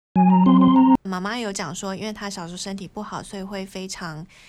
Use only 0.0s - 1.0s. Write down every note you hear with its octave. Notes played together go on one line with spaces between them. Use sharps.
F#3 G#5
A#5
C4 C6
C6
A#5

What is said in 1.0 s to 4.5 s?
妈妈有讲说，因为他小时候身体不好，所以会非常